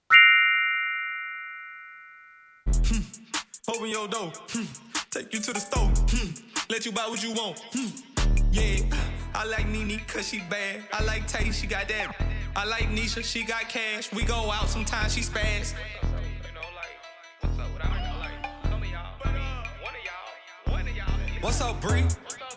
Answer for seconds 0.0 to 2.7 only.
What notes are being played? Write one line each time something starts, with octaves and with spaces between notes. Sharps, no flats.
E6 F#6 A#6 C7 D7 F7